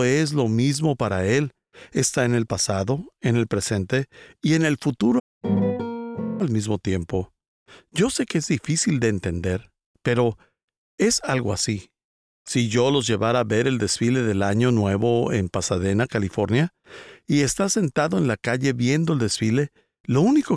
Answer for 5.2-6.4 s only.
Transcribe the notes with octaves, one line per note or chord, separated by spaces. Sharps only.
G#2 E3 G3 A#3 B3 A#4
A#4
B3 B4
A#3 A#4
E2 C3 F3 A3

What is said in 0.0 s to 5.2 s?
es lo mismo para Él. Está en el pasado, en el presente y en el futuro